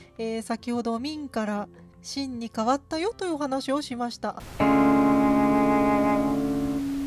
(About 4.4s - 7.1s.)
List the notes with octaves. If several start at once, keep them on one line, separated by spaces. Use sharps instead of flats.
D3 G#3 A3 C#4 F4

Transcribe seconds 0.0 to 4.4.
えー、先ほど明から秦に変わったよというお話をしました。